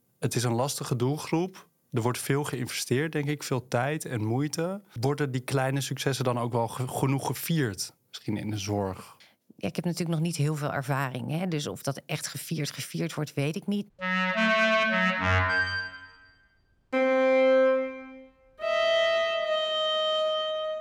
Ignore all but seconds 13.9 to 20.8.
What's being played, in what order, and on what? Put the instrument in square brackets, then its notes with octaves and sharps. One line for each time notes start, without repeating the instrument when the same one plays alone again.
[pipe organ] F#3
A3
F#3
F#2
G6
[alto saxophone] C4
[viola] D#5 E5
D#5